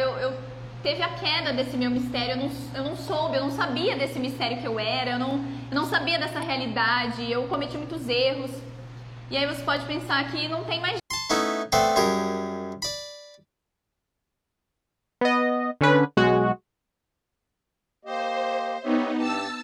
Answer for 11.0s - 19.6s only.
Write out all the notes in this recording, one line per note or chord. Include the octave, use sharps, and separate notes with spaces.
A5 C6
A3 B3 C#4 D#4 E4
A3 B3 C4 C5 D5 G5
F#2 G3 G#4 A#4
D5 B5
B3 D#5
D3 C#4 B4
B1 G#3 F#4
A#3 G4 C5 D#5
B3 D#4 G4 C#5 E5
G2 G4 A5 E6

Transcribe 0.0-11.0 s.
Eu, eu, teve a queda desse meu mistério, eu não, eu não soube, eu não sabia desse mistério que eu era, eu não, eu não sabia dessa realidade, eu cometi muitos erros. E aí você pode pensar que não tem mais